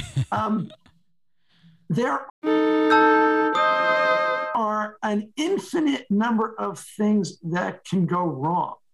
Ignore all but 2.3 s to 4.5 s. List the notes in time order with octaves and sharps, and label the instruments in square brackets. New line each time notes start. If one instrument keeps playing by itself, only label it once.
[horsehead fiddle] D#4 A4
[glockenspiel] A5 E6 G6
[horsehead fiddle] C5 D#5 [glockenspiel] D#6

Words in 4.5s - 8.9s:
are an infinite number of things that can go wrong